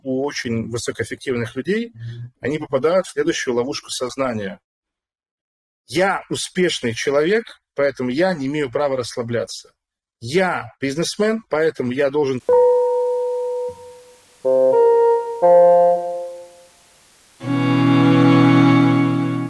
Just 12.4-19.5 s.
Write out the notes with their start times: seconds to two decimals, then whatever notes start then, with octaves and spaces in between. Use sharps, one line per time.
12.49 B4 A#5
14.45 C3
14.73 A#4
15.43 F3
17.45 B2 E3 C#4